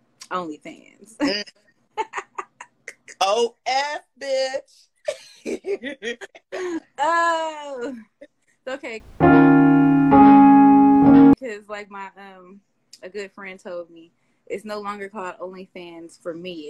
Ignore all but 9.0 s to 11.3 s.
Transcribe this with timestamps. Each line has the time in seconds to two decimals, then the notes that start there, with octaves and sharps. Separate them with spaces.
9.20 D#3 C#4 F4 A#4
10.11 G#3 C#4 G#4
11.02 D#3 A#3 C#4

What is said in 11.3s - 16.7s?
Cause like my um, a good friend told me, it's no longer called OnlyFans for me.